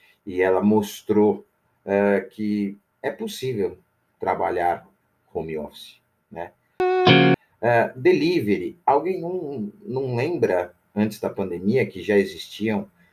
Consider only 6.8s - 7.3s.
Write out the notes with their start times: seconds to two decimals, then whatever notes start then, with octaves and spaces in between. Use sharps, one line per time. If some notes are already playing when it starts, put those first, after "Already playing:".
Already playing: F#4
7.07 C#3 F3 A#3 F4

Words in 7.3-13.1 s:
Uh, delivery, alguém não, não lembra antes da pandemia que já existiam